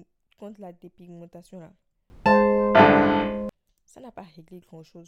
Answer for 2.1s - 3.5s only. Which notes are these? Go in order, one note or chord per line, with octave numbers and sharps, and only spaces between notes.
G#3 C5 A5
A1 G2 D3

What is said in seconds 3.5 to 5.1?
ça n'a pas réglé grand-chose.